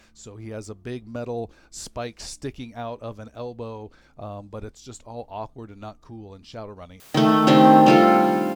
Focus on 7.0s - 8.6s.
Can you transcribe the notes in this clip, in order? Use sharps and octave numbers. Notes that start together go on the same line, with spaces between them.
D#3 A3
D#3 C4 D4 G4
G3 F4 A4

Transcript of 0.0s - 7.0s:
So he has a big metal spike sticking out of an elbow, um, but it's just all awkward and not cool and shadow running.